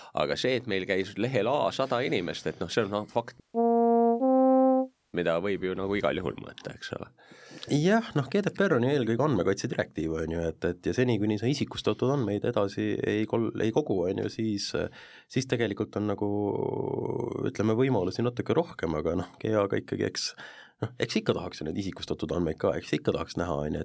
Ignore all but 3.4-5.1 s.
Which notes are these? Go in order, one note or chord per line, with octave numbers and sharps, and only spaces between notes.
A#3
C4